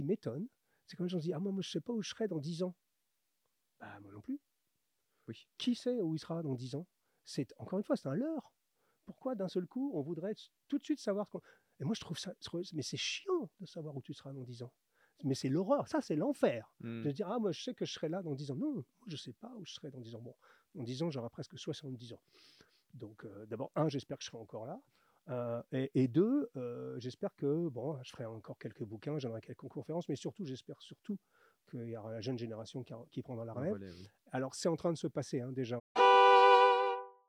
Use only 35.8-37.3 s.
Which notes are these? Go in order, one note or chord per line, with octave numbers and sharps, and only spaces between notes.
G4 B4